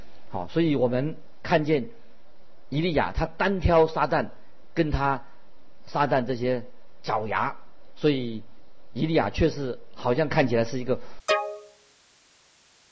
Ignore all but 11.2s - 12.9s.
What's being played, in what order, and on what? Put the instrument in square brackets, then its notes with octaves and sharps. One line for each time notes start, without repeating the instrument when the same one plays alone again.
[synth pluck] G#4 C#5 D#5 D#6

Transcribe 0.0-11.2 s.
好，所以我们看见。伊利亚他单挑撒旦，跟他撒旦这些爪牙，所以伊利亚却是好像看起来是一个